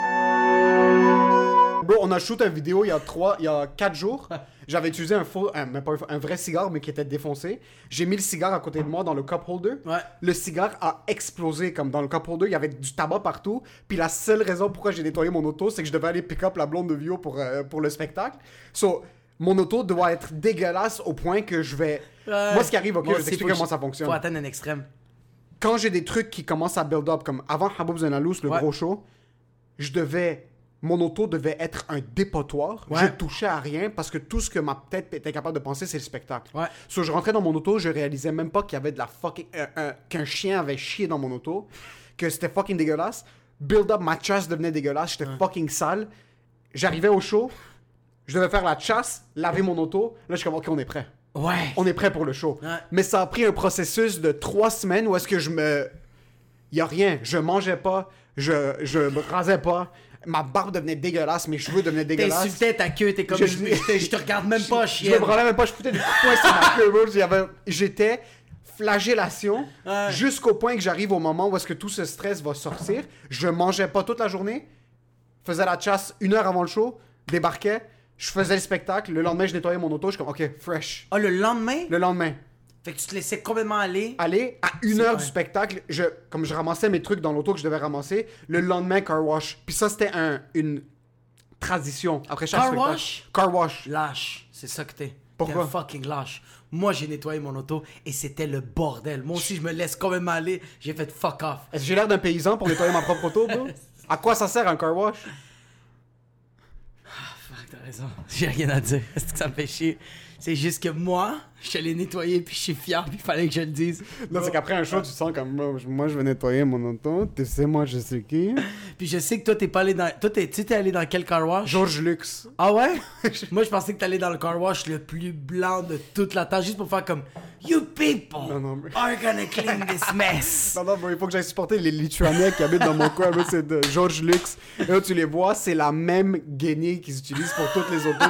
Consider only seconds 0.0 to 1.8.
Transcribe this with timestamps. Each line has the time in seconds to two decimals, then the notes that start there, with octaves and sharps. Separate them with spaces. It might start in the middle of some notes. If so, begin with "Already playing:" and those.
Already playing: F#3 B3 F#4 C#5 A5
1.02 B4
1.29 B4
1.57 B4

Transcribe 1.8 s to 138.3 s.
Bro, on a shoot une vidéo il y a trois, il y a quatre jours. J'avais utilisé un faux, un, même pas un faux- un vrai cigare, mais qui était défoncé. J'ai mis le cigare à côté de moi dans le cup holder. Ouais. Le cigare a explosé comme dans le cup holder. Il y avait du tabac partout. Puis la seule raison pourquoi j'ai nettoyé mon auto, c'est que je devais aller pick up la blonde de Vio pour, euh, pour le spectacle. So, mon auto doit être dégueulasse au point que je vais. Moi, ce qui arrive, ok, Moi je faut comment ça fonctionne Faut atteindre un extrême. quand j'ai des trucs qui commencent à build up, comme avant Haboub Zenalous, le Ouais. gros show, je devais. Mon auto devait être un dépotoir. Ouais. Je touchais à rien parce que tout ce que ma tête était capable de penser, c'est le spectacle. Ouais. So, je rentrais dans mon auto, je réalisais même pas qu'il y avait de la fucking. un- un- qu'un chien avait chié dans mon auto, que c'était fucking dégueulasse. Build up, ma chasse devenait dégueulasse, j'étais fucking sale. J'arrivais au show, je devais faire la chasse, laver mon auto. Là, je suis comme, ok, on est prêt Ouais. on est prêt pour le show. Ouais. Mais ça a pris un processus de trois semaines où est-ce que je me... Y a rien. Je mangeais pas, je, je me rasais pas, ma barbe devenait dégueulasse, mes cheveux devenaient dégueulasses. T'insultais ta queue, t'es comme, Je- je, je te, je te regarde même pas, Je chien. me branlais même pas, je foutais des coups de poing sur ma queue. bro. J'avais- J'étais flagellation Ouais. jusqu'au point que j'arrive au moment où est-ce que tout ce stress va sortir. Je mangeais pas toute la journée, faisais la chasse une heure avant le show, débarquais, je faisais le spectacle, le lendemain je nettoyais mon auto, je suis comme ok, fresh. Ah, le lendemain? Le lendemain, Fait que tu te laissais complètement aller? aller à une heure vrai. du spectacle, je, comme je ramassais mes trucs dans l'auto que je devais ramasser, le lendemain, car wash. Puis ça, c'était un, une tradition. Après chaque Car spectacle. wash? Car wash. Lâche, c'est ça que t'es. Pourquoi? Fucking lâche. Moi, j'ai nettoyé mon auto et c'était le bordel. Moi aussi, je me laisse complètement aller. J'ai fait fuck off. Est-ce que j'ai l'air d'un paysan pour nettoyer ma propre auto, bro? À quoi ça sert un car wash? T'as raison. J'ai rien à dire. Est-ce que ça me fait chier? C'est juste que moi, allé nettoyer puis je suis fier puis il fallait que je le dise. Non, c'est qu'après un show, tu sens comme moi, je- moi, je vais nettoyer mon auto. Tu sais, moi, je sais qui. Puis je sais que toi, t'es pas allé dans. Toi, t'es- tu t'es allé dans quel car wash? George Lux. Ah ouais? Moi, je pensais que t'allais dans le car wash le plus blanc de toute la terre, juste pour faire comme You people Non, non, mais- are gonna clean this mess. Non, non, bro, il faut que j'aille supporter les Lituaniens qui habitent dans mon coin. C'est de George Lux. Et là, tu les vois, c'est la même guenille qu'ils utilisent pour toutes les autos